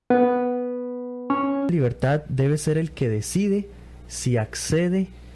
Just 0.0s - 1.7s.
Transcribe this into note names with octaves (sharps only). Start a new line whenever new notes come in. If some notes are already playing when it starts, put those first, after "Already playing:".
B3 B4
C#4 C#5